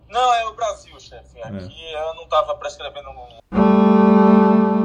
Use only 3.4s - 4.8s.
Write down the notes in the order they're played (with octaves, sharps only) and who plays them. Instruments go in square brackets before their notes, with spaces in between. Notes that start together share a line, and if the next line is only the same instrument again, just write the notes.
[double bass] G3 A3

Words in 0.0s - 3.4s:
Não, é o Brasil, chefe. Aqui ela não estava prescrevendo